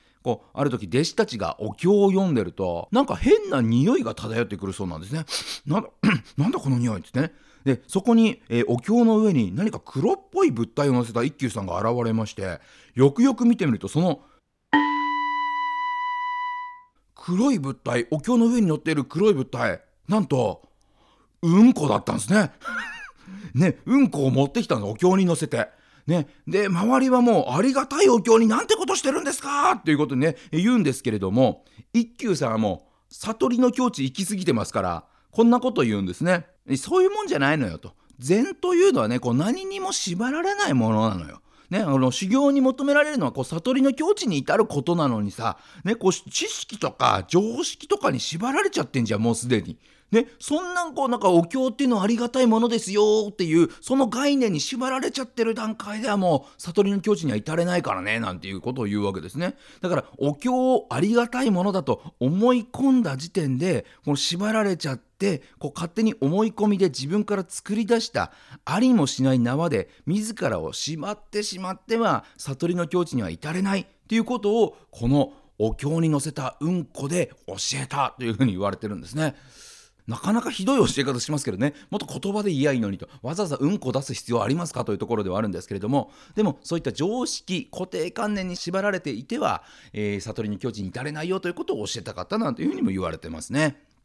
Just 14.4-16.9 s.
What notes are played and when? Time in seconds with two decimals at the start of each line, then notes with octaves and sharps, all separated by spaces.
14.73 D4 B5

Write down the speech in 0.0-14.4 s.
こう、ある時弟子たちがお経を読んでると、なんか変な匂いが漂ってくるそうなんですね。なんだ、なんだこの匂いってね。で、そこに、えー、お経の上に何か黒っぽい物体を乗せた一休さんが現れまして、よくよく見てみると、その